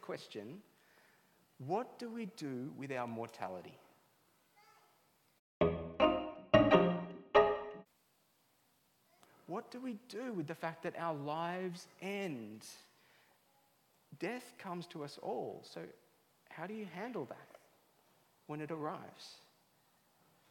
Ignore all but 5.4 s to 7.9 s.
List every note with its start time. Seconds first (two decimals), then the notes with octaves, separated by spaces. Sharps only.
5.61 E2
6.00 C4 D#4 F4
6.54 A2 D3 C#4 D#4 A#5 C#6
6.71 F3 G4 A#4 C5 D#5 G5
7.35 G#4 C5 D5 E5 G#5 A#5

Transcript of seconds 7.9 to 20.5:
What do we do with the fact that our lives end? Death comes to us all. So, how do you handle that when it arrives?